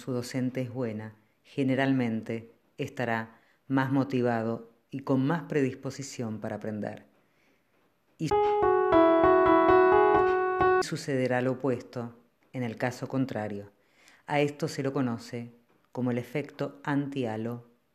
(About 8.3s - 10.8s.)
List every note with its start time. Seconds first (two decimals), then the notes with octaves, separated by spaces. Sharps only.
8.31 G#4
8.62 F#4
8.92 E4
9.24 F#4
9.46 E4
9.68 F#4
9.92 G#4
10.15 F#4
10.61 F#4